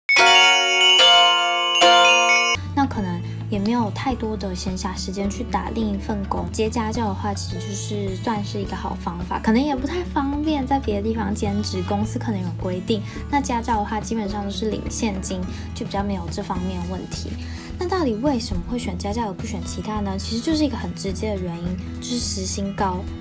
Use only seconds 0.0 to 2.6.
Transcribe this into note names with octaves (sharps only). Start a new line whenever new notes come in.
C#7
C#4 F#4 A#4 F5 D#7
F#7
F7
D#7
F#7
F7
A#3 F4 C5 F5 F#7
F7
A#3 F4 C5 F5 F#7
D#7
F7
C#7
D#7